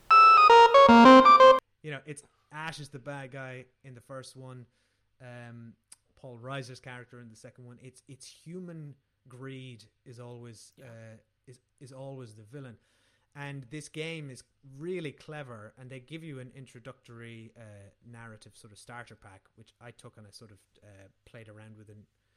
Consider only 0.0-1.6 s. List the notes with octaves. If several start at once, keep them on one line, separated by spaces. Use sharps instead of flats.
E6
D#6
A#4
C#5
A#3
C4
D6
C5